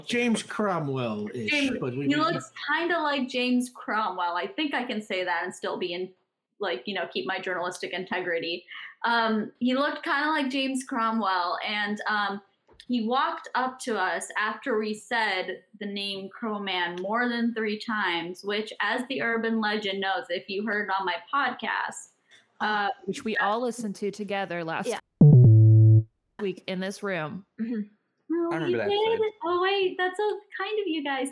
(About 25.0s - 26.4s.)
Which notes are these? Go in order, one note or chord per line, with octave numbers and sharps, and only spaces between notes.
D3
B2
A2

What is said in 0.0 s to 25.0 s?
James Cromwell ish, but we, He looks kind of like James Cromwell. I think I can say that and still be in, like, you know, keep my journalistic integrity. Um, he looked kind of like James Cromwell, and um, he walked up to us after we said the name Crowman more than three times, which, as the urban legend knows, if you heard on my podcast, uh, Which we all listened to together last Yeah.